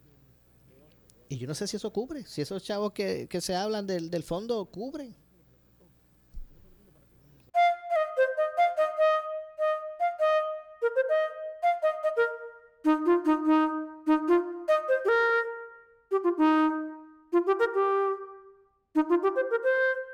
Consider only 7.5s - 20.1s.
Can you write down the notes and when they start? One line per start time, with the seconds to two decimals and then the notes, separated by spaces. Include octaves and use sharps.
7.55 F5
7.90 F5
7.96 D#5
8.17 C5
8.37 D#5
8.58 F5
8.77 D#5
8.98 D#5
9.59 D#5
10.00 F5
10.20 D#5
10.82 A#4
10.96 C5
11.09 D#5
11.63 F5
11.83 D#5
12.03 D#5
12.17 A#4
12.85 D#4
13.06 F4
13.25 D#4
13.46 D#4
14.07 D#4
14.28 F4
14.68 D#5
14.88 C5
15.05 G4
15.09 A#4
16.11 G4
16.24 F4
16.38 D#4
17.33 F4
17.47 G4
17.59 A#4
17.74 G4
18.95 D#4
19.09 F4
19.23 G4
19.36 C5
19.51 A#4
19.63 C5